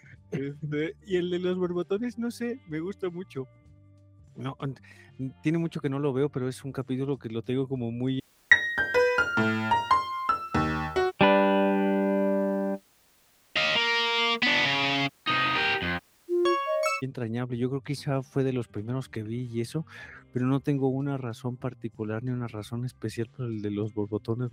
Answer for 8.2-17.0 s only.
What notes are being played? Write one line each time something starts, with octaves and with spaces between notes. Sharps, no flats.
A#6
G6
B4
F6
A2
A#5
C6
E6
D#2
F#4
G3 D4 B4
D#5 F5
A#3
B3 D4
C#3
C3 D#4
G4 A#4
F2
F4
C#5
D#5
C#6 E6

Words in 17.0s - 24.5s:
entrañable. Yo creo que quizá fue de los primeros que vi y eso, pero no tengo una razón particular ni una razón especial, pero el de los borbotones